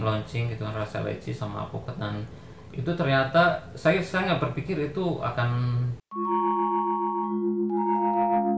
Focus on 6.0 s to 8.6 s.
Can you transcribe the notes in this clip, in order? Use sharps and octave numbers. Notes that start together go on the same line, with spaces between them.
G#3 F4 C#6
A#5
G#5
G#5
A#5
G#3 F4
G#5
A#5
F5
F5
G#3 C#4 F4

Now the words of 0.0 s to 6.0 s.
launching gitu kan rasa leci sama alpukat dan itu ternyata saya saya nggak berpikir itu akan